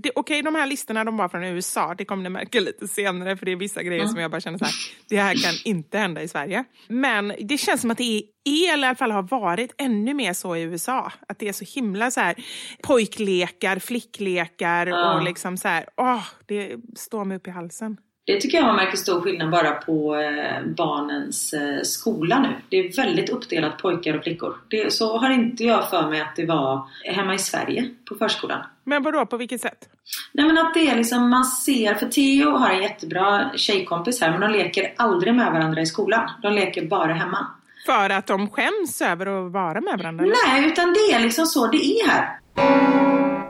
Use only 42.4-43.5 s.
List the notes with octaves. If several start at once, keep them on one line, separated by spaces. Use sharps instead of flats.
E3 G3 C4 C#4 B4 C#5 A5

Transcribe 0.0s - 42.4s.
Okej, de här listorna de var från USA, det kommer ni märka lite senare för det är vissa grejer som jag bara känner så här, det här kan inte hända i Sverige. Men det känns som att det är, är eller i alla fall har varit ännu mer så i USA. Att det är så himla så här pojklekar, flicklekar och liksom så här, åh, det står mig upp i halsen. Det tycker jag man märker stor skillnad bara på eh, barnens eh, skola nu. Det är väldigt uppdelat pojkar och flickor. Det, så har inte jag för mig att det var hemma i Sverige på förskolan. Men vadå, på vilket sätt? Nej men att det är liksom, man ser, för Theo har en jättebra tjejkompis här men de leker aldrig med varandra i skolan. De leker bara hemma. För att de skäms över att vara med varandra? eller? Nej, utan det är liksom så det är här.